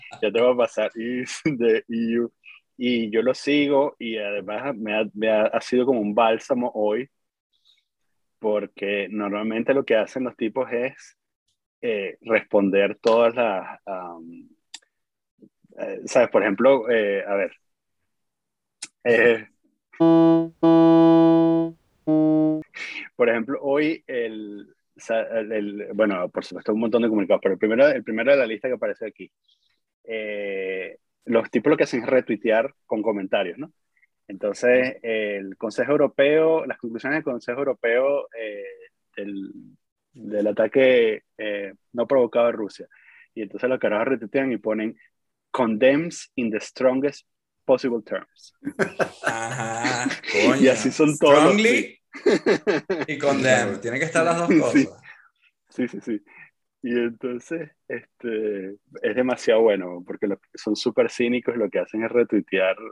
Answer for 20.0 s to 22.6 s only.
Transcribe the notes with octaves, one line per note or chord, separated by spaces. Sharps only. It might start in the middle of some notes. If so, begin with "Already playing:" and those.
Already playing: E3
E3
D#3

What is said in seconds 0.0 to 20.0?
ya te voy a pasar Is the EU. Y yo lo sigo y además me ha, me ha, sido como un bálsamo hoy, porque normalmente lo que hacen los tipos es eh, responder todas las... Eh, ¿sabes? Por ejemplo, eh, a ver, eh,